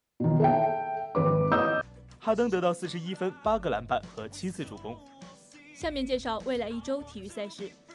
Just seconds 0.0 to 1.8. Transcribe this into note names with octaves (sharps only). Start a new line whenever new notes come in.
B2 D#3
A4 E5 G5
G#1 B4 D6
D#5 D#6 E6 G6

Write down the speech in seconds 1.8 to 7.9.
哈登得到四十一分、八个篮板和七次助攻。下面介绍未来一周体育赛事。